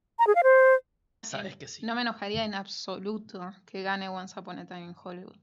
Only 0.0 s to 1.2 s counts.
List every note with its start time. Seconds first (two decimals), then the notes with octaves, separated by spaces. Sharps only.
0.19 A#5
0.27 G#4
0.35 F5
0.43 C5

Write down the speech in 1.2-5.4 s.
Sabes en- que sí. No me enojaría en absoluto que gane Once Upon a Time in Hollywood.